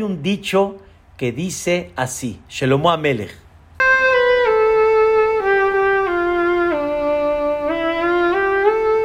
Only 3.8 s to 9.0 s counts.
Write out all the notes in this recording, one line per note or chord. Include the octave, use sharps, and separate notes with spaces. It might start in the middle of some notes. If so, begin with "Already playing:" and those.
Already playing: C5
B4
A4
G4
G4
F4
D4
E4
F4
G4
A4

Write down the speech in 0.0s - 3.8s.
un dicho que dice así, Shelomo Amelech,